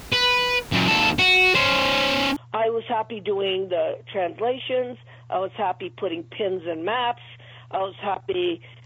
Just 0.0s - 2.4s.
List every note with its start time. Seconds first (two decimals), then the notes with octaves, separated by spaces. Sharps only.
0.12 B4
0.72 F#2 A#2
0.88 D#2 A4
1.19 F#4
1.55 C#4 C5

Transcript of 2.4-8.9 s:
I was happy doing the translations. I was happy putting pins and maps. I was happy